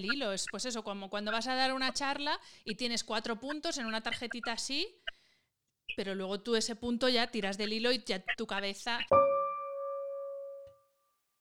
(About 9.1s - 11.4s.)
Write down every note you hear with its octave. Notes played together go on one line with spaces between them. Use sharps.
C#5 D6